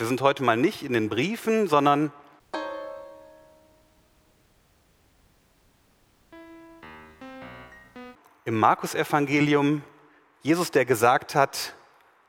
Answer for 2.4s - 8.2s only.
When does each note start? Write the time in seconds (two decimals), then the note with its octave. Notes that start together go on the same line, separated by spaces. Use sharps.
2.54 D#4 A4 C5 C#5
6.32 E4
6.83 D#2
7.21 C4
7.42 B1
7.72 A#6
7.96 B3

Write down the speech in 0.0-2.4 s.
Wir sind heute mal nicht in den Briefen, sondern